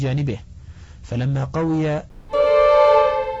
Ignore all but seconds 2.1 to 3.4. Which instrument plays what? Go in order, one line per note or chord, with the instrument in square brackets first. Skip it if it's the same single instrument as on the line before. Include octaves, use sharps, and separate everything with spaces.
[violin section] A4 C5 [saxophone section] A#4 D5